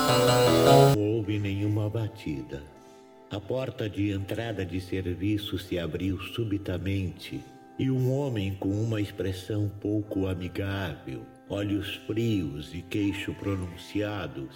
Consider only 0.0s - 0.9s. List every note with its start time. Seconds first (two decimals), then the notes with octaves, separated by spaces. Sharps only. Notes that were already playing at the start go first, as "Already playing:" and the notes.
Already playing: D3 C4 D4
0.08 B2
0.28 B2
0.47 E2
0.66 C#3